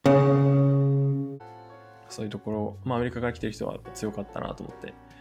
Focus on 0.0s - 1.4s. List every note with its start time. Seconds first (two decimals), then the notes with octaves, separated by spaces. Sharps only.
0.06 C#3